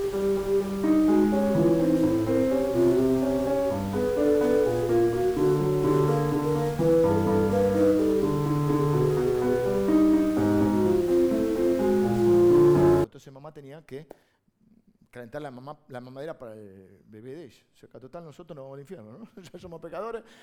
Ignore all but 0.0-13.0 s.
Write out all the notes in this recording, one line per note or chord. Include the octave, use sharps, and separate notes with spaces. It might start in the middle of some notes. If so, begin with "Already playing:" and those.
Already playing: G4
G3
G3
G3
D#4
G#3 F#4
C#4 G4
E3 F4
C4 D#4
D#4
A2 E4
C4 A#4
C#4 G4
C3 F4
F#4
C3 G4
C#4
C#4
G2
B3 G#4
D4 A4
B3 A4
A#2 G#4
A#3 F4
A#3 F#4
D3 F#4
F#3
D3 G4
A#3 G#4
D3
A#4
A#3
E3 B4
G2
G#4
A4
G2
A#3 B4
D#4 B4
G3 A4
G4
D3 G#4
D3
D3
B2
B2
B3
G3
D#4
D#4
G#2 G4
G#2
F#4
F3
C4 F4
A3 E4
C4 F4
G#3 F#4
A#2
F4
F3
D3
F#2